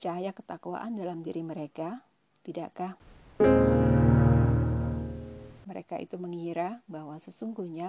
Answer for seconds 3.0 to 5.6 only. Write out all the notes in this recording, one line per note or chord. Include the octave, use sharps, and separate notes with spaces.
D#2 A#2 C#3 G#3 C4